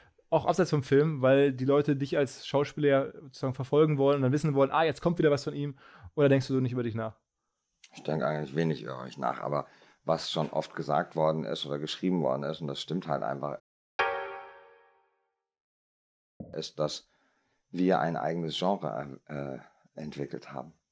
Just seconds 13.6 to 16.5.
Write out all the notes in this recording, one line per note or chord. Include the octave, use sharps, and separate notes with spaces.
G4 A4 A#4 C#5 G5 G#5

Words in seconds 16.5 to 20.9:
ist, dass wir ein eigenes Genre äh, entwickelt haben.